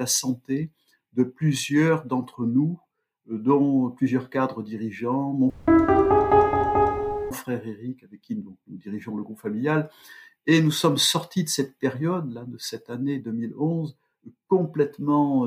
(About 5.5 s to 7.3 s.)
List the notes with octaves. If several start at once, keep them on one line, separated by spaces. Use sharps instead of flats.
E4
G4
G#4
G#4
G#4
G#4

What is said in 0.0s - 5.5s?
la santé de plusieurs d'entre nous, dont plusieurs cadres dirigeants, mon